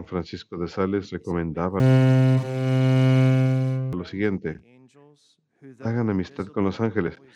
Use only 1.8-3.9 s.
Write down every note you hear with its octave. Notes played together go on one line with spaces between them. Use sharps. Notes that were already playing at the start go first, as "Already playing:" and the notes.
Already playing: C3
C3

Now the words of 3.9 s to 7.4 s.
lo siguiente, hagan amistad con los ángeles,